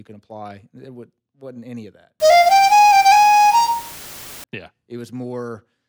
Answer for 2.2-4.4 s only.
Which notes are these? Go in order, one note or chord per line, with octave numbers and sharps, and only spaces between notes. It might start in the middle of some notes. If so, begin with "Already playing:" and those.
D#5
F5
F5
G5
G#5
G5
G5
G#5
A#5